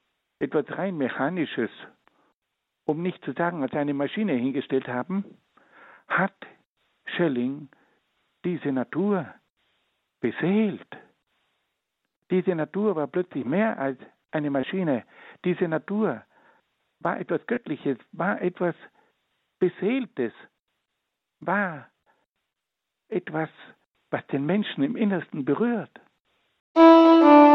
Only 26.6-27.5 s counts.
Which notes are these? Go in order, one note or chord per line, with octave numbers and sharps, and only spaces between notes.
E4
D4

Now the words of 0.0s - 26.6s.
etwas rein Mechanisches, um nicht zu sagen als eine Maschine hingestellt haben, hat Schelling diese Natur beseelt. Diese Natur war plötzlich mehr als eine Maschine. Diese Natur war etwas Göttliches, war etwas Beseeltes, war etwas, was den Menschen im Innersten berührt.